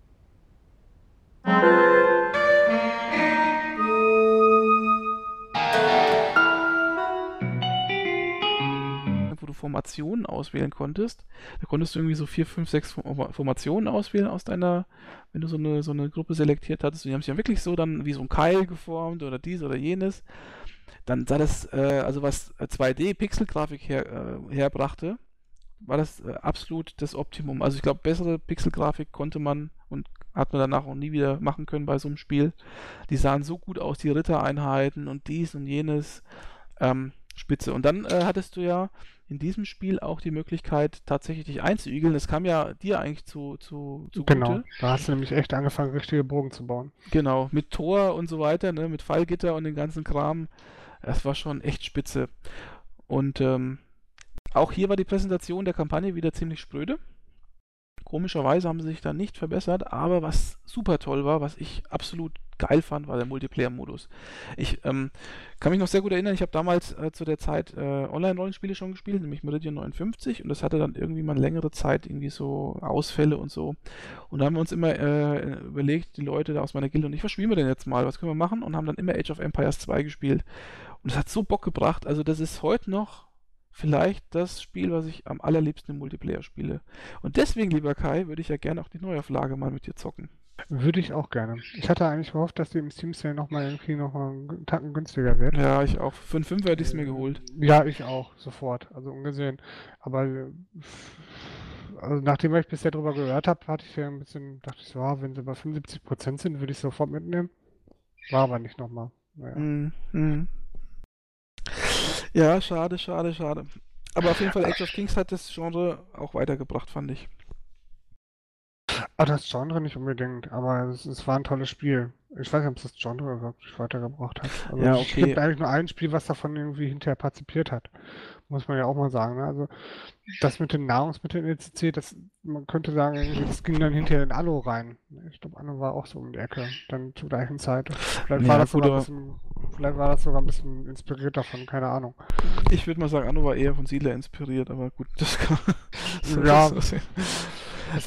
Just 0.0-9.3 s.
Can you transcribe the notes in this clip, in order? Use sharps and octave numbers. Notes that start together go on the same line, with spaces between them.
C#3 F#3 G#3 C4
C#2 F4 B4 C5 A5
D5
A#3
D#4
A3 D#6
D#3 A#3 G#5 A#5
F#3 A3 B3 F#5
E2 G3 A3
A#2 F#4
E4 F6
F#4
B1
F#5
G4
F4
G#4
C#3
G2